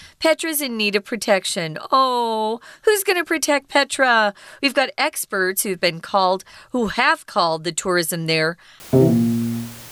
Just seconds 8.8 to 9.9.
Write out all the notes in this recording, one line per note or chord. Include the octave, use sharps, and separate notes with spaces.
C3
E3
A#2